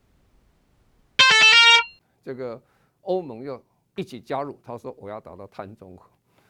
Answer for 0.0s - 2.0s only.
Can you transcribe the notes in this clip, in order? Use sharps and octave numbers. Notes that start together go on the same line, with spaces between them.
C5
A4
A4
A#4